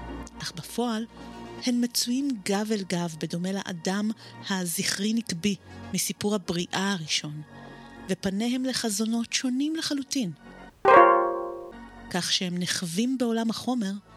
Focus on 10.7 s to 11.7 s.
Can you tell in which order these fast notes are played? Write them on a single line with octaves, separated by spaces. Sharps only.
G4 C5 A#4 C#5 F4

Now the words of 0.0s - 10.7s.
אך בפועל, הן מצויים גב אל גב בדומה לאדם הזכרי נקבי מסיפור הבריאה הראשון, ופניהם לחזונות שונים לחלוטין,